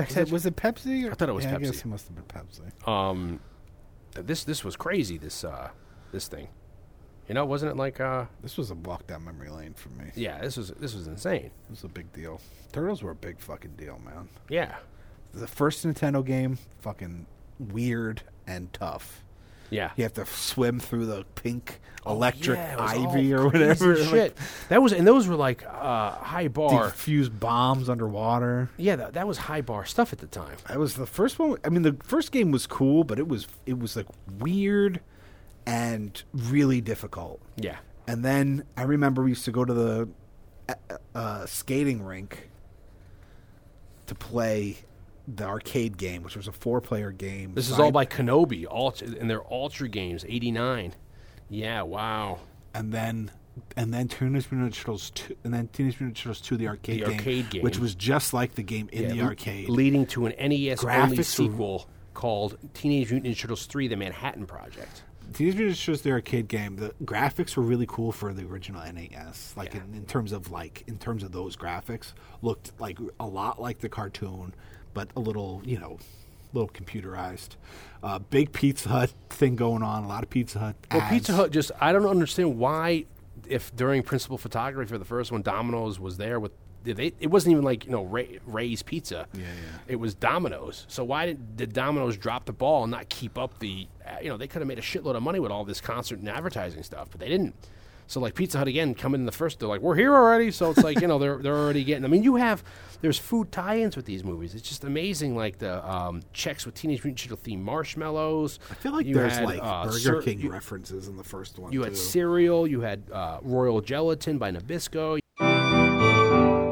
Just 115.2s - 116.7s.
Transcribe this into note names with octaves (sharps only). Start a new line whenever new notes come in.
C3 E3 G3 D6
E2 E3 G3
A2 A3 D6
E2 D3 G3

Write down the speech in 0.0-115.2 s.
Was it, was it Pepsi? Or? I thought it was yeah, I Pepsi. guess it must have been Pepsi. um, this this was crazy. This uh, this thing, you know, wasn't it like uh, This was a walk down memory lane for me. yeah, this was this was insane. It was a big deal. Turtles were a big fucking deal, man. Yeah, The first Nintendo game, fucking weird and tough. yeah. You have to swim through the pink electric Oh, Yeah, it was all ivy or crazy whatever. Shit, that was and those were like uh, high bar. Defuse bombs underwater. yeah, that, that was high bar stuff at the time. That was the first one. I mean, the first game was cool, but it was it was like weird and really difficult. Yeah, And then I remember we used to go to the uh, uh, skating rink to play the arcade game, which was a four-player game. this is all by Konami, Ultra, and they're Ultra games, eighty nine. Yeah, wow. and then and then Teenage Mutant Ninja Turtles two, and then Teenage Mutant Turtles two, the arcade, The arcade game. which was just like the game in Yeah, the arcade. leading to an NES only Graphics were- sequel called Teenage Mutant Ninja Turtles three: The Manhattan Project. Teenage Mutant Ninja Turtles the arcade game. The graphics were really cool for the original NES. Like Yeah. in, in terms of like in terms of those graphics, looked like a lot like the cartoon, but a little you know, little computerized. Uh, big Pizza Hut thing going on. A lot of Pizza Hut. Well. Pizza Hut just I don't understand why if during principal photography for the first one Domino's was there with they, it wasn't even like you know Ray, Ray's Pizza. Yeah, yeah. It was Domino's. So why did, did Domino's drop the ball and not keep up the? Uh, you know they could have made a shitload of money with all this concert and advertising stuff, but they didn't. So like Pizza Hut again coming in the first, they're like we're here already. So it's like you know they're they're already getting. I mean you have there's food tie-ins with these movies. It's just amazing like the um, checks with Teenage Mutant Ninja themed marshmallows. I feel like You there's had, like uh, Burger cer- King you- references in the first one. you too. had cereal. You had uh, Royal Gelatin by Nabisco.